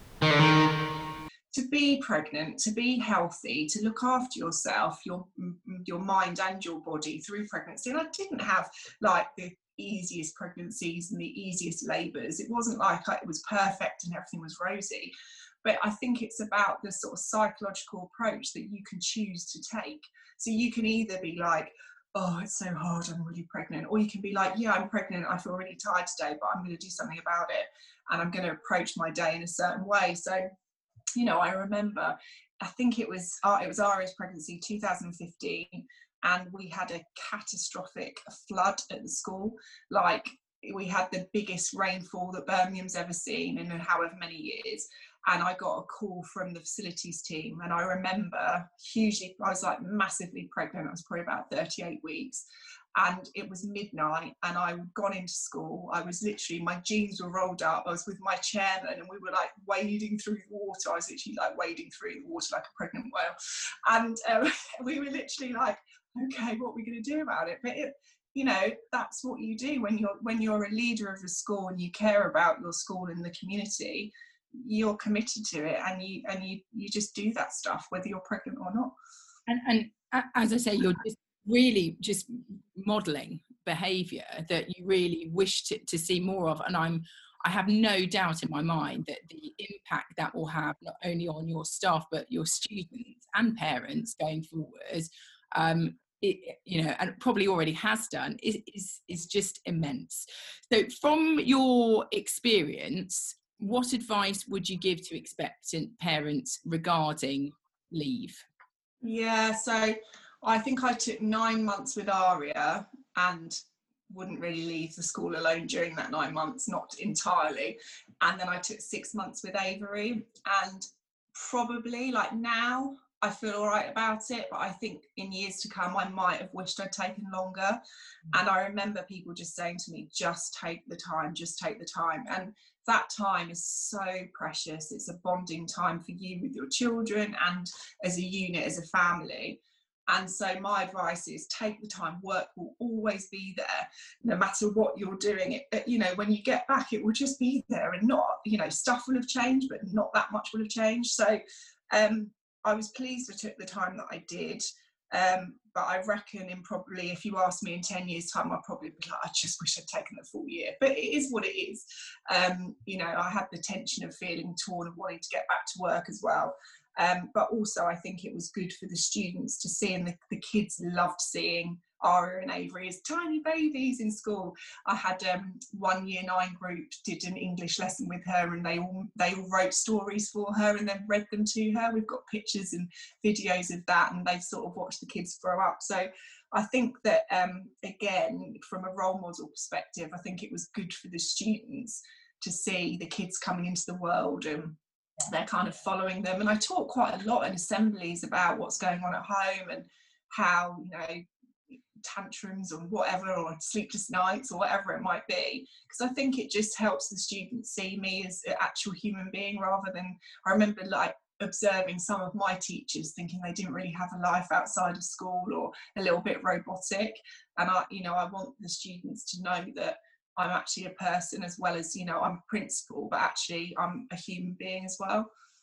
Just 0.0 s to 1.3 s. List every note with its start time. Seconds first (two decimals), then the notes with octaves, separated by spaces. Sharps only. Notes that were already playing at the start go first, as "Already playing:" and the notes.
0.22 D#3
0.30 D3
0.39 D#3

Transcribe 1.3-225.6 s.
to be pregnant, to be healthy, to look after yourself, your your mind and your body through pregnancy. And I didn't have like the easiest pregnancies and the easiest labours. It wasn't like it was perfect and everything was rosy. But I think it's about the sort of psychological approach that you can choose to take. So you can either be like, oh, it's so hard, I'm really pregnant. Or you can be like, yeah, I'm pregnant, I feel really tired today, but I'm going to do something about it. And I'm going to approach my day in a certain way. So, you know, I remember, I think it was, uh, it was Aria's pregnancy, 2015, and we had a catastrophic flood at the school. Like, we had the biggest rainfall that Birmingham's ever seen in however many years and I got a call from the facilities team. And I remember hugely, I was like massively pregnant. I was probably about 38 weeks. And it was midnight, and I'd gone into school. I was literally, my jeans were rolled up. I was with my chairman, and we were like wading through the water. I was literally like wading through the water like a pregnant whale. And um, we were literally like, okay, what are we going to do about it? But it, you know that's what you do when you're when you're a leader of a school and you care about your school and the community you're committed to it and you and you you just do that stuff whether you're pregnant or not and and as i say you're just really just modeling behavior that you really wish to, to see more of and i'm i have no doubt in my mind that the impact that will have not only on your staff but your students and parents going forward um, it, you know, and probably already has done, is, is, is just immense. So, from your experience, what advice would you give to expectant parents regarding leave? Yeah, so I think I took nine months with Aria and wouldn't really leave the school alone during that nine months, not entirely. And then I took six months with Avery, and probably like now I feel all right about it, but I think in years to come, I might have wished I'd taken longer. Mm. And I remember people just saying to me, just take the time, just take the time. And that time is so precious. It's a bonding time for you with your children and as a unit, as a family. And so, my advice is take the time. Work will always be there, no matter what you're doing. It, you know, when you get back, it will just be there, and not, you know, stuff will have changed, but not that much will have changed. So, um, I was pleased I took the time that I did. Um, but I reckon in probably if you ask me in 10 years time I'd probably be like I just wish I'd taken the full year. But it is what it is. Um, you know I had the tension of feeling torn and wanting to get back to work as well. Um, but also I think it was good for the students to see and the, the kids loved seeing Aria and Avery as tiny babies in school. I had um, one year nine group did an English lesson with her, and they all they all wrote stories for her and then read them to her. We've got pictures and videos of that, and they've sort of watched the kids grow up. So I think that um, again, from a role model perspective, I think it was good for the students to see the kids coming into the world and they're kind of following them. And I talk quite a lot in assemblies about what's going on at home and how you know tantrums or whatever or sleepless nights or whatever it might be because i think it just helps the students see me as an actual human being rather than i remember like observing some of my teachers thinking they didn't really have a life outside of school or a little bit robotic. And i you know i want the students to know that i'm actually a person as well as you know i'm a principal but actually i'm a human being as well